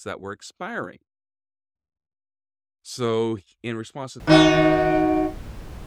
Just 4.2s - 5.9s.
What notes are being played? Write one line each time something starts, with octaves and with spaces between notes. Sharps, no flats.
D#3 D#4 F#4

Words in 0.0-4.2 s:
that were expiring. So, in response to